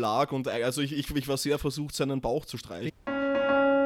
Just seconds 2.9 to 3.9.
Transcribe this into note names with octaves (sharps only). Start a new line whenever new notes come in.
C#4
C#4
C#4